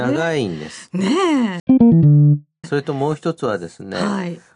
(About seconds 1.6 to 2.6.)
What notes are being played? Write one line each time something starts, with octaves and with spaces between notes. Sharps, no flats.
C4
A#3
E3
D3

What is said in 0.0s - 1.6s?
長いんです。ねえ。